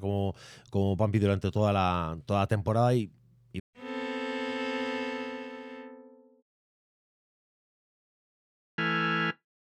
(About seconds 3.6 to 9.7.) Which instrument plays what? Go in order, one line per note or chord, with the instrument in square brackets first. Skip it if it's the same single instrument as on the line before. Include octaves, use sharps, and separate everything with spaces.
[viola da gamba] B3 C4 A4
[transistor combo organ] E3 A3 G#5 F6